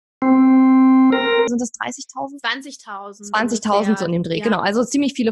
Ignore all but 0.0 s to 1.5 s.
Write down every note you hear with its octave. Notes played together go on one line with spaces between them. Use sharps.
C4
A#4